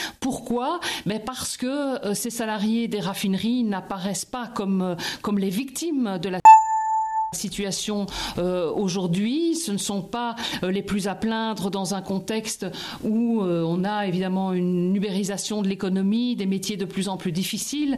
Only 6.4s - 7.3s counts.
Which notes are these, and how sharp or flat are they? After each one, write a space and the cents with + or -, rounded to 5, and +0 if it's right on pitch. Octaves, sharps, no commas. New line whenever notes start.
A5 +0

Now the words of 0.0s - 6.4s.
Pourquoi? Ben Parce que ces salariés des raffineries n'apparaissent pas comme, comme les victimes de la